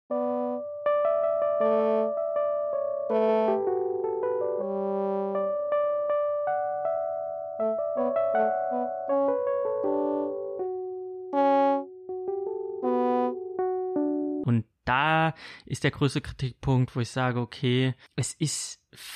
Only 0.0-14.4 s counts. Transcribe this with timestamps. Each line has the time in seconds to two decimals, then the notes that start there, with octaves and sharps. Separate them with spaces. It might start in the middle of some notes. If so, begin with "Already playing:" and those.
0.11 B3 D5
0.86 D5
1.05 E5
1.23 E5
1.42 D5
1.61 A3 D5
1.79 E5
2.17 E5
2.36 D5
2.73 C#5
3.10 A3 B4
3.29 A4
3.48 G4
3.67 F#4
4.04 A4
4.23 B4
4.41 D5
4.60 G3 C#5
5.35 D5
5.72 D5
6.10 D5
6.47 F#5
6.85 E5
7.60 A3 E5
7.78 D5
7.97 B3 C#5
8.16 E5
8.34 A3 F#5
8.72 B3
9.09 C#4 C#5
9.28 B4
9.47 C#5
9.65 A4
9.84 D4 G4
10.59 F#4
11.34 C#4
12.09 F#4
12.28 G4
12.47 A4
12.84 B3 F#4
13.59 F#4
13.96 D4